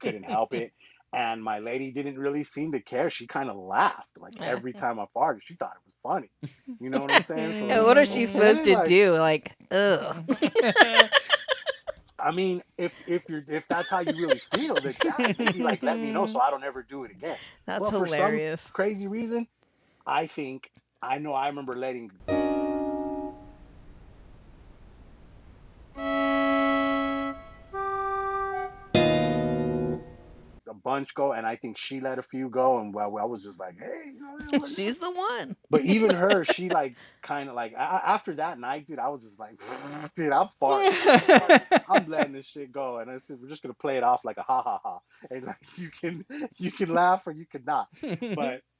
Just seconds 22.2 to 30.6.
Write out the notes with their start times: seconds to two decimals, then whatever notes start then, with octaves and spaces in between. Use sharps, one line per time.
22.28 C#4 D4 F#4 A#4 D#5
26.01 C#4 E5
27.74 G4 D6
28.52 F#5
28.94 D#2 B2 F4 F#4 D#5 F5